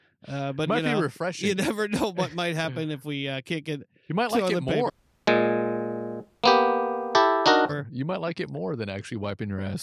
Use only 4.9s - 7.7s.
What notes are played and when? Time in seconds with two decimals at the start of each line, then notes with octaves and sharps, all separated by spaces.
5.27 A#2 G#3
6.44 A#3 B3 G4
7.15 E4 G4 A4
7.46 D4 D#4 F#4 A#4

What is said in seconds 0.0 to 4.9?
Uh, but might you know, be refreshing. you never know what might happen if we uh, kick it. You might like it more.